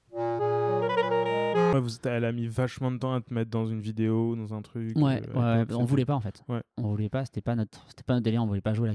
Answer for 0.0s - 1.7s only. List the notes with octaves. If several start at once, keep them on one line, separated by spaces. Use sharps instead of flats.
A#2
A#2 G#4
F#3
A#4
B4
A#2 A#4
B4
A#4
G#3 A#4
F3 G#4